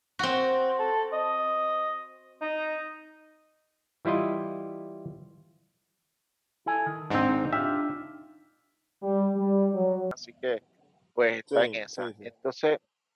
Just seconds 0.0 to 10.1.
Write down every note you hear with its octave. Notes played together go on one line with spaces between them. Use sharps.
C4 F#4
A4
D#5
D#4
E3 G3 E4 F4 D#5
E4 A4 G#5
D#3
G#2 C4 D4 D#4
F4 G4 E5
G3
G3
F#3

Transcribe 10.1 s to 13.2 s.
Así que, pues está en esa. Entonces,